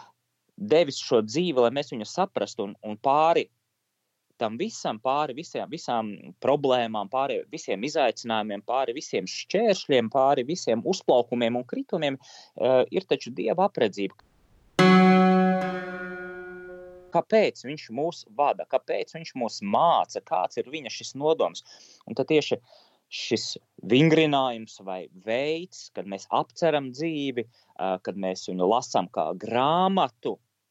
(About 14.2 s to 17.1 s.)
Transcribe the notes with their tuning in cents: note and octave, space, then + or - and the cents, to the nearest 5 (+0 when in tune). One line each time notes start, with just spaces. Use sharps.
F#3 +10
F#3 -45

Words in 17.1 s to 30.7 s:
Kāpēc Viņš mūs vada, kāpēc Viņš mūs māca, kāds ir Viņa šis nodoms. Un tad tieši šis vingrinājums vai veids, kad mēs apceram dzīvi, uh, kad mēs viņu lasām kā grāmatu,